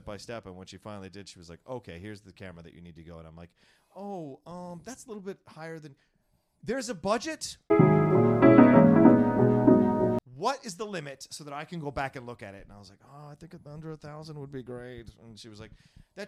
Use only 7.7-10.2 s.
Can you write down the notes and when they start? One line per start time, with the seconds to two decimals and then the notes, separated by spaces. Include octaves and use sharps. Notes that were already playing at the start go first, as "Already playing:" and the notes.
Already playing: E4 G#4
7.79 G#2 D#3 F#3
8.11 A#2 F#3
8.42 B2 G#3 C#4 E4
8.58 B3 D#4
8.73 G#2 E3 G#3 A#3 C#4
8.96 E4
9.05 A#2 G#3 B3 D#4
9.36 B2 G#3
9.67 G#2 F#3 B3 D#4
9.99 A#2 F#3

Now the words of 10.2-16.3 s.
What is the limit so that I can go back and look at it? And I was like, "Oh, I think under a thousand would be great." And she was like, "That